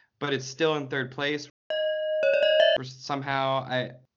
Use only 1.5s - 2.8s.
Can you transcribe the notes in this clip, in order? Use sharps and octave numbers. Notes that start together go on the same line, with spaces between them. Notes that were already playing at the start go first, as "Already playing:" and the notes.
D#5
C#5
D5
D#5
E5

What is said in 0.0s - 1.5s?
but it's still in third place.